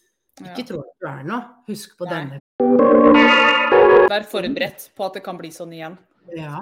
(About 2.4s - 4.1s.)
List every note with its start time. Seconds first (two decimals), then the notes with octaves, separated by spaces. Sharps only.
2.60 B3 G4
2.79 A#3 D4 C5 C#5
3.14 A5 B5 C#6 D#6 F6
3.72 F#4 G#4 A#4 B4 C#5 G#5